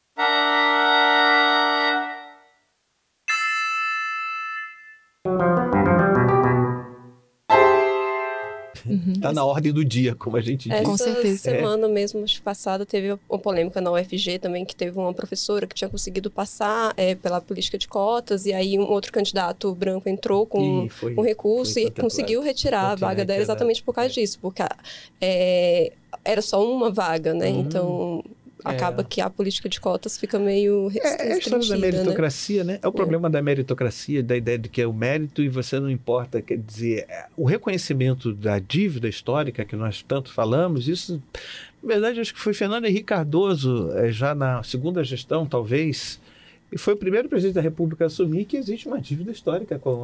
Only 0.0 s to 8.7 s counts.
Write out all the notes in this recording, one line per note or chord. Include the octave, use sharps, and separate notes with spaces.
D4 A#4 E5 F#5 A#5
E6 A6 C7 E7
F#3
F3
B3
G2
F3
G3
B2
G4
B2
G4 G#4 C5 E5 A5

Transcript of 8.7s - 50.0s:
Uhum. Tá na ordem do dia, como a gente diz. Com Essa certeza. semana mesmo, acho que passada, teve uma polêmica na UFG também, que teve uma professora que tinha conseguido passar é, pela política de cotas, e aí um outro candidato branco entrou com foi- um recurso e conseguiu retirar a vaga dela exatamente por causa É. disso, porque é, era só uma vaga, né? Uhum. Então É. acaba que a política de cotas fica meio res- É, é a história da restringida, né? meritocracia, né? É o problema da meritocracia, da ideia de que é o mérito e você não importa. Quer dizer, é, o reconhecimento da dívida histórica que nós tanto falamos, isso, na verdade, acho que foi Fernando Henrique Cardoso, já na segunda gestão, talvez, e foi o primeiro presidente da República a assumir que existe uma dívida histórica com